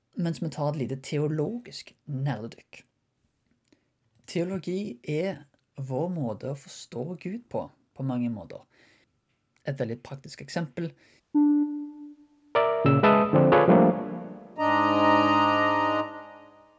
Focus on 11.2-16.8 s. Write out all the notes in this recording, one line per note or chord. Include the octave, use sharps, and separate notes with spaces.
D4
A#4 D5 E5
A#2 C#3 E6
G#3 B4 E5 A5 D#6 E6
D3 F3 C4 D4
F4 G#4 A4 B4 C#5 D5
F3 G3 A3 A#3 D4
G#2 D4 D#5 A#5